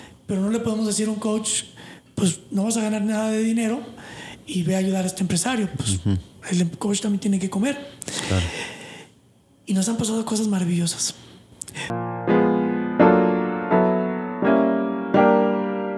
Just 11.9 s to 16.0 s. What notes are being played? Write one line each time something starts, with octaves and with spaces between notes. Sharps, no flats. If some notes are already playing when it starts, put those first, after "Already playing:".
Already playing: A#2 F3 A#3
F3 G#3 B3
F#3 A#3 D4 F4 A4
F#3 B3 E4 A4
G3 A#3 C#4 E4
G3 A#3 D4 G4 A#4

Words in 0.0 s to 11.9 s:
Pero no le podemos decir a un coach, pues no vas a ganar nada de dinero y ve a ayudar a este empresario. Pues el coach también tiene que comer. Claro. Y nos han pasado cosas maravillosas.